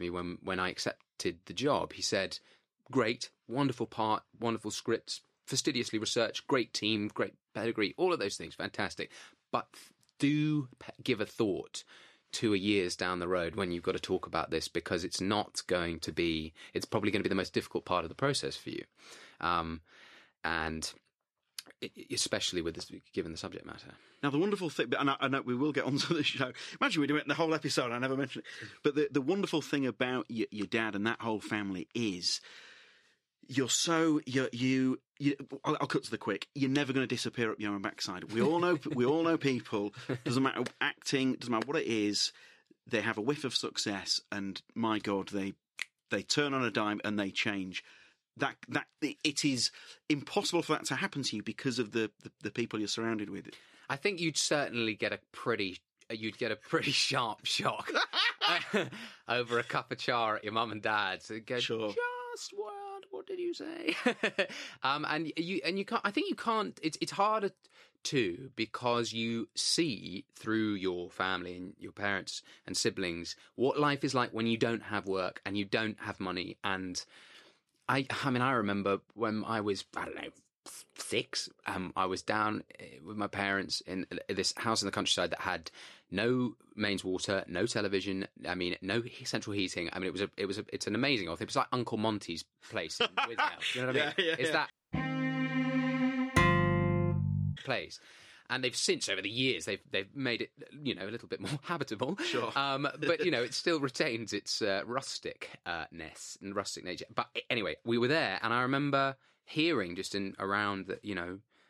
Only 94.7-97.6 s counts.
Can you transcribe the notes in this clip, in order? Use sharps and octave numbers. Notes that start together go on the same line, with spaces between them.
D#3 C4
G1 F3